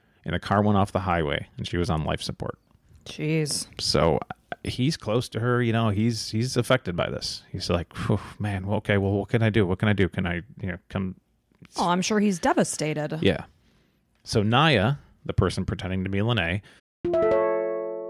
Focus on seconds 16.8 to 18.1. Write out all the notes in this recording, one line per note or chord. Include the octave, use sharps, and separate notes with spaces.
F4
E5
A4
C#5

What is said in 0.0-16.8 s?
and the car went off the highway, and she was on life support. Jeez. So he's close to her. You know, he's he's affected by this. He's like, man, well, okay, well, what can I do? What can I do? Can I, you know, come? Oh, I'm sure he's devastated. Yeah. So Naya, the person pretending to be Lennay,